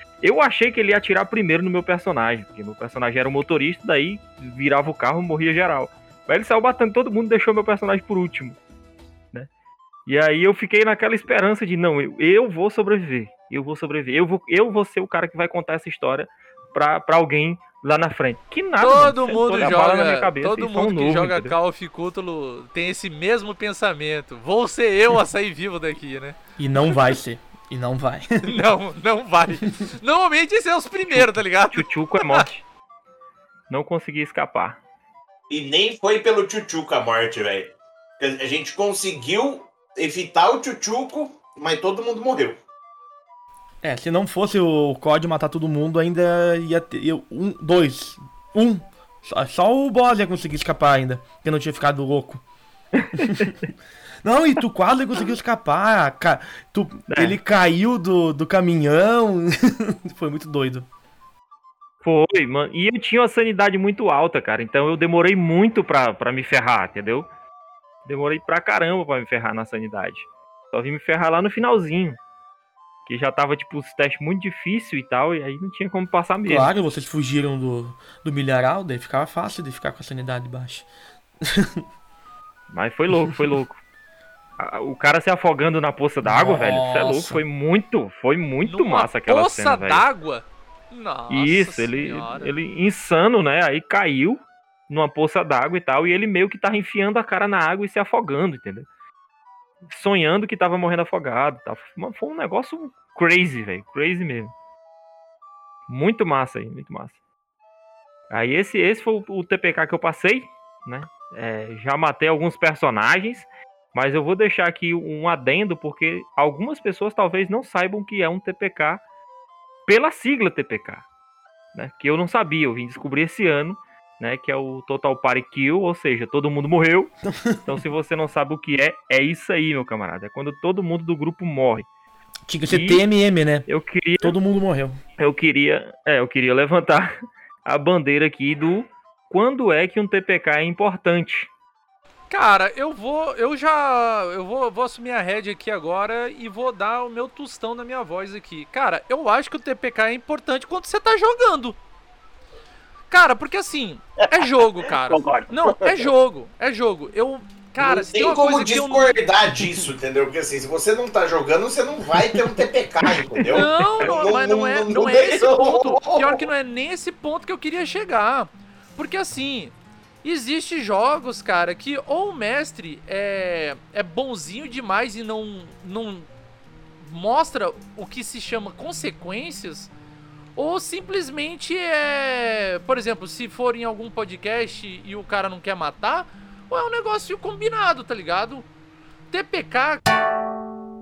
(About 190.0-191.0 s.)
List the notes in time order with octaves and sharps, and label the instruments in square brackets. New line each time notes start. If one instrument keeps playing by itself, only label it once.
[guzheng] A3 F#4 G4 A4 D5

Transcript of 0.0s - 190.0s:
Eu achei que ele ia atirar primeiro no meu personagem, porque meu personagem era o motorista, daí virava o carro e morria geral. Mas ele saiu batendo todo mundo deixou meu personagem por último. né? E aí eu fiquei naquela esperança de, não, eu, eu vou sobreviver. Eu vou sobreviver. Eu vou, eu vou ser o cara que vai contar essa história pra, pra alguém lá na frente. Que nada, Todo mano, mundo bala na minha joga. cabeça Todo um mundo que novo, joga entendeu? Call of Cthulhu tem esse mesmo pensamento. Vou ser eu a sair vivo daqui, né? E não vai ser. E não vai. Não, não vai. Normalmente esses são os primeiros, tá ligado? Tchutchuco é morte. Não consegui escapar. E nem foi pelo Tchutchuco a morte, velho. A gente conseguiu evitar o Tchutchuco, mas todo mundo morreu. É, se não fosse o COD matar todo mundo, ainda ia ter. Um, dois. Um. Só, só o boss ia conseguir escapar ainda. Que não tinha ficado louco. não, e tu quase conseguiu escapar. Ca, tu, É. Ele caiu do, do caminhão. Foi muito doido. Foi, mano. E eu tinha uma sanidade muito alta, cara. Então eu demorei muito pra, pra me ferrar, entendeu? Demorei pra caramba pra me ferrar na sanidade. Só vim me ferrar lá no finalzinho. Que já tava, tipo, os testes muito difíceis e tal. E aí não tinha como passar mesmo. Claro, vocês fugiram do, do milharal, daí ficava fácil de ficar com a sanidade baixa. Mas foi louco, foi louco. O cara se afogando na poça d'água, velho. Isso é louco. Foi muito, foi muito Numa massa aquela poça cena, velho. d'água? Nossa Isso, ele, ele insano, né? Aí caiu numa poça d'água e tal, e ele meio que tava enfiando a cara na água e se afogando, entendeu? Sonhando que tava morrendo afogado. Mano, Foi um negócio crazy, velho, crazy mesmo. Muito massa aí, muito massa. Aí esse, esse foi o, o TPK que eu passei, né? É, já matei alguns personagens, mas eu vou deixar aqui um adendo porque algumas pessoas talvez não saibam que é um TPK pela sigla TPK, né? Que eu não sabia, eu vim descobrir esse ano, né? Que é o Total Party Kill, ou seja, todo mundo morreu. Então, se você não sabe o que é, é isso aí, meu camarada. É quando todo mundo do grupo morre. Tinha que ser E- TMM, né? Eu queria, Todo mundo morreu. eu queria, é, eu queria levantar a bandeira aqui do quando é que um TPK é importante. Cara, eu vou. Eu já. Eu vou, vou assumir a rédea aqui agora e vou dar o meu tostão na minha voz aqui. Cara, eu acho que o TPK é importante quando você tá jogando. Cara, porque assim, é jogo, cara. Concordo. Não, é jogo, é jogo. Eu. Cara, não se tem tem uma como coisa que eu não. discordar disso, entendeu? Porque assim, se você não tá jogando, você não vai ter um TPK, entendeu? Não, não, Não- mas não é, não- é esse ponto. Pior que não é nem esse ponto que eu queria chegar. Porque assim, existe jogos, cara, que ou o mestre é, é bonzinho demais e não, não mostra o que se chama consequências, ou simplesmente é. Por exemplo, se for em algum podcast e o cara não quer matar, ou é um negócio combinado, tá ligado? TPK,